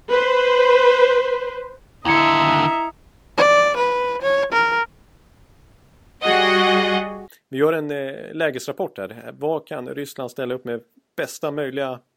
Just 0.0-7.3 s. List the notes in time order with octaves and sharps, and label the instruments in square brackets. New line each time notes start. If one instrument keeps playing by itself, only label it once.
[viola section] B4 C5
[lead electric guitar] D#2 D3 [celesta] E4 G#6 C#7 [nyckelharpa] D#5 E5 [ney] A#5
[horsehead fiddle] D5
B4
C#5
A#4
[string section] G3 F#4 G#4 D#5 F#5